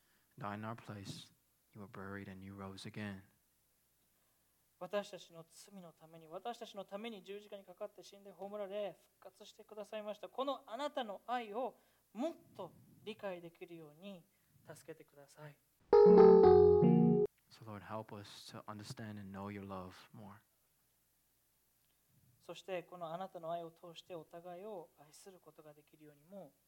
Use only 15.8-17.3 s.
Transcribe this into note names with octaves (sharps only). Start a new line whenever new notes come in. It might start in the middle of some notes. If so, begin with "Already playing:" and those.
G#4 A#4
F#3 A3
G4 A4
F2 F#4 G#4
D3 F3 A#3